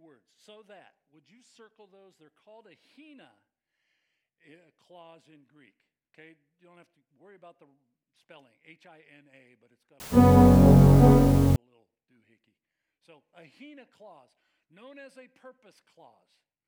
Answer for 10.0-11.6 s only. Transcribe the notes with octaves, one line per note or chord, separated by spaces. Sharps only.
F#1 F#2 C#3 B3
B3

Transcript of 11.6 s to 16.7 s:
a little doohickey. So, a hina clause, known as a purpose clause.